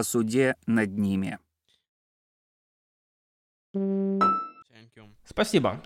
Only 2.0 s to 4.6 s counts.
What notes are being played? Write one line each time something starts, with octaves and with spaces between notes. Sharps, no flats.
G3
E6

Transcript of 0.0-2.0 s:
суде над ними.